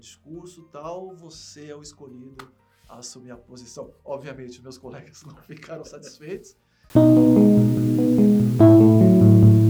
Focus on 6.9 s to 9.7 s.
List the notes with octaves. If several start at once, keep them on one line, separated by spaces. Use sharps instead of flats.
B2 D#4
B3
G#3
B2
B2
B3
G#3
B2
A2 E4
A3
F#3
A2
A2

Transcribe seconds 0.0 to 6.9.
discurso tal, você é o escolhido a assumir a posição. Obviamente, meus colegas não ficaram satisfeitos,